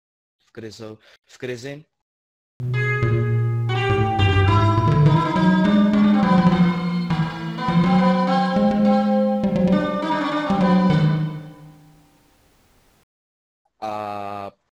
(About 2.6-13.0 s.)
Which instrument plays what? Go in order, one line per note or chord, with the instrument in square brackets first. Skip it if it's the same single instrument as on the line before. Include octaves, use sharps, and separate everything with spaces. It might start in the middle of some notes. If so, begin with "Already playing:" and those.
Already playing: [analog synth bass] B2
[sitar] G#4
[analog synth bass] A#2
[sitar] F#4
G4
[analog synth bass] A2
[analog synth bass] G2 [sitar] G4
[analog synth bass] G2 [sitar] G4
[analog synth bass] G#2 [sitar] E4
[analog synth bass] A#2
D#3
D3
[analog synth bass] E3 [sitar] D#4
[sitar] E4
D#4
[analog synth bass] F#3 [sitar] D#4
[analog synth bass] G#3 [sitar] D4
[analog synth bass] G#3 [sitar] C#4
[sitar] D4
C4
[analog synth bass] F#3 [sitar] B3
[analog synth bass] F3
F#3
[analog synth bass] F3 [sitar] A#3
[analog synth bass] E3 [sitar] A3
[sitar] B3
[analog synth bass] F3 [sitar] A#3
[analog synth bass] F#3 [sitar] C4
[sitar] B3
C4
[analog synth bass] G#3
G#3
[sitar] C4
[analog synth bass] G3
F#3
[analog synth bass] G3 [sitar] D4
[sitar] D#4
D4
C#4
D4
[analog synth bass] G3 [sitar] C4
[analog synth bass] F#3 [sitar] B3
[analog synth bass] D#3 [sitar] G#3